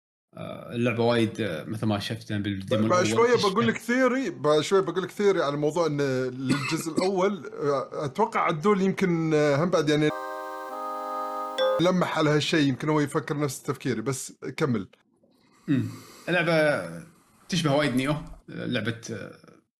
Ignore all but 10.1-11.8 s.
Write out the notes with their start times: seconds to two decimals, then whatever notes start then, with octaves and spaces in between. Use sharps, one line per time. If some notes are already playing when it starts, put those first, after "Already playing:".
Already playing: D#4 G4 C5 D#5
10.69 C4 D#4 G#4
11.58 G#3 D4 G#4 C5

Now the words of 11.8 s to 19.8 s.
لمح على هالشيء يمكن هو يفكر نفس تفكيري بس كمل. مم. اللعبة تشبه وايد Nioh لعبة آه،